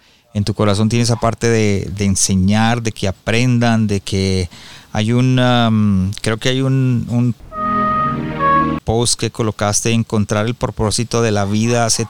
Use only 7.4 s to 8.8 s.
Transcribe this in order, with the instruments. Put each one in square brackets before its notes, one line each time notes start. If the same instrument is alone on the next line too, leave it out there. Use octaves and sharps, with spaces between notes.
[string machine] E2 B2 G#3 B3 [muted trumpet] D#5
[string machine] D#2 C#3 G3 A#3
D#3 G3 A#3 D#4
[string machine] D#2 D#3 A#3 C#4 E4 [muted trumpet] C#5